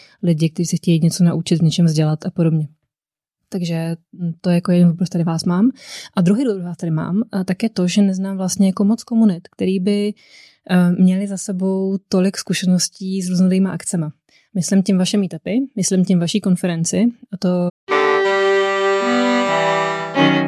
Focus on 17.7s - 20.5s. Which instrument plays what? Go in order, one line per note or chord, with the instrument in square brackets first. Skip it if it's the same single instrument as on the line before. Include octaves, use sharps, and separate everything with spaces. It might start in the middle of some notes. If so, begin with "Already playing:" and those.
[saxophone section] D#2 D3 [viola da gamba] G4
[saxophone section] G3
[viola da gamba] B3
E3
D#3 F#3 C#4